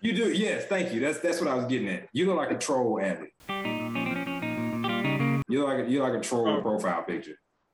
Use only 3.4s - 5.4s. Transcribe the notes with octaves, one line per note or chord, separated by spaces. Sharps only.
G3 G4
A#2 D#4
A#2
F3 C#4
C4
F3 C#4
F3 C#4
A#2 D#4
A#2
A#2
G4
G3 F4
C#3 D#4
C#3 A#3